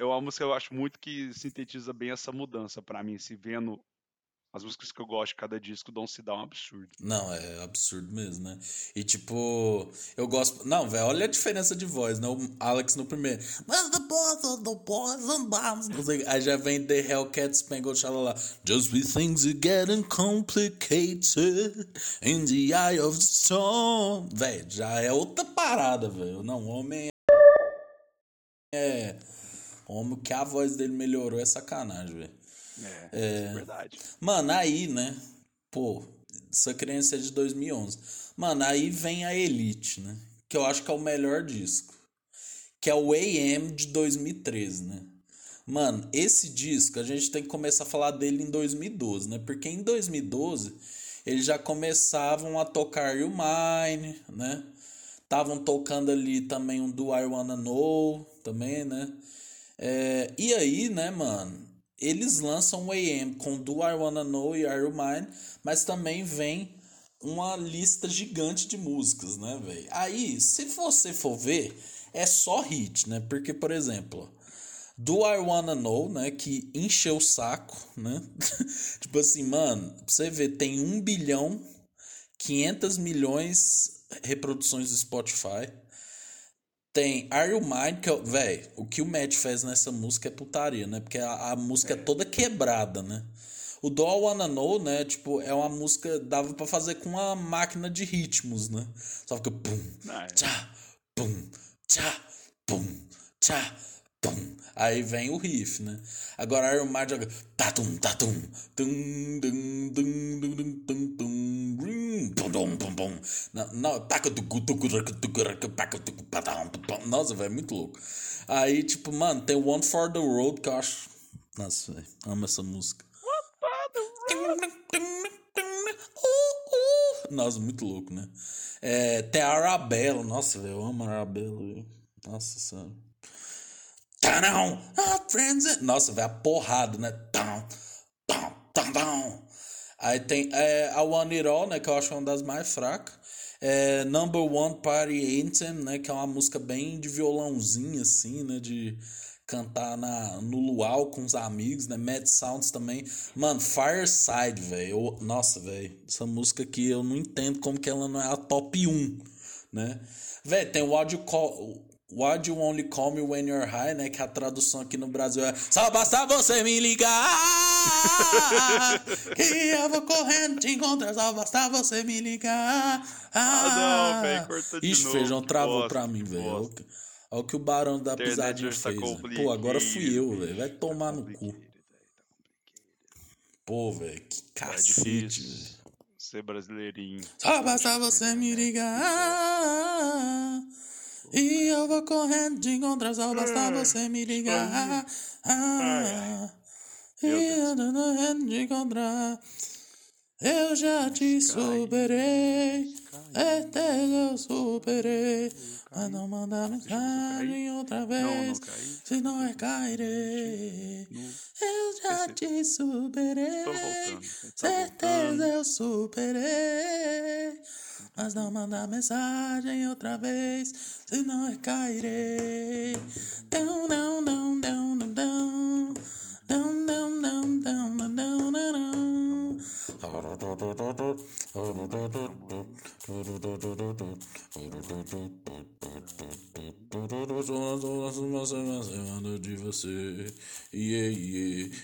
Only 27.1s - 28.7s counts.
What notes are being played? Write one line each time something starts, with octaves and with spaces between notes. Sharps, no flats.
D5